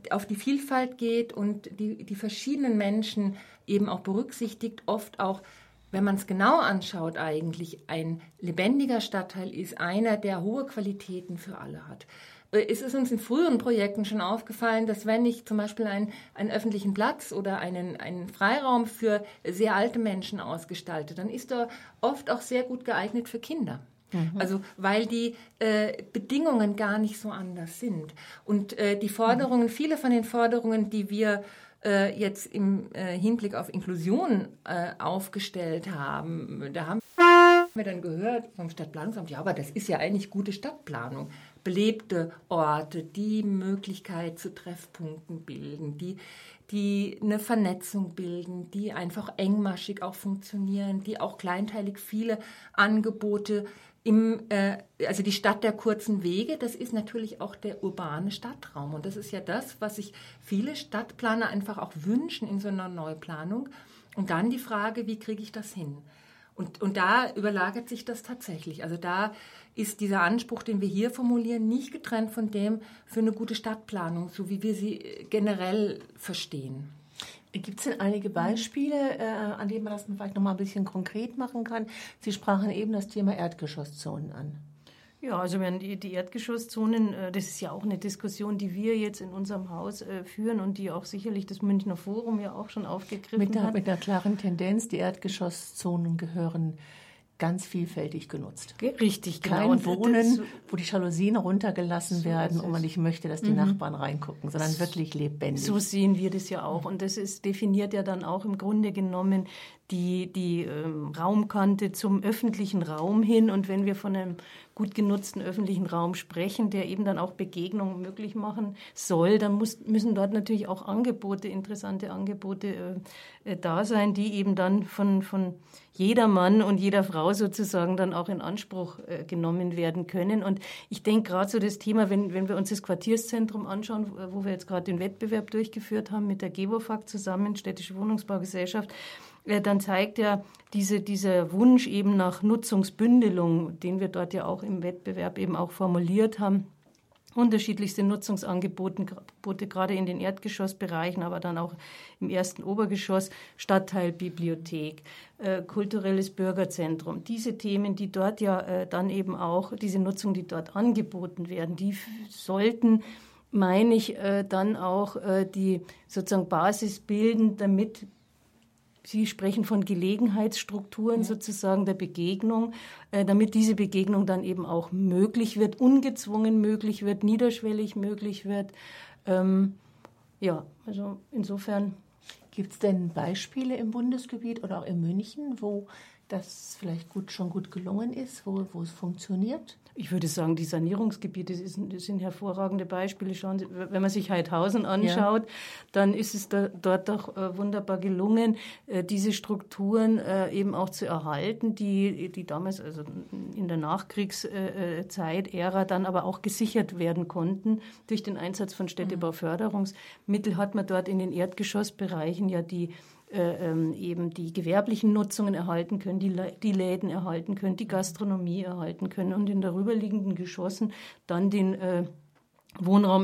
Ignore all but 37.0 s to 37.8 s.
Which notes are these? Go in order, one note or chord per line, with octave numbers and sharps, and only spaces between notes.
F4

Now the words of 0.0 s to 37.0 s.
auf die Vielfalt geht und die, die verschiedenen Menschen eben auch berücksichtigt, oft auch wenn man es genau anschaut, eigentlich ein lebendiger Stadtteil ist einer, der hohe Qualitäten für alle hat. Äh, es ist uns in früheren Projekten schon aufgefallen, dass wenn ich zum Beispiel einen, einen öffentlichen Platz oder einen, einen Freiraum für sehr alte Menschen ausgestalte, dann ist er oft auch sehr gut geeignet für Kinder. Mhm. Also weil die äh, Bedingungen gar nicht so anders sind. Und äh, die Forderungen, viele von den Forderungen, die wir äh, jetzt im äh, Hinblick auf Inklusion äh, aufgestellt haben. Da haben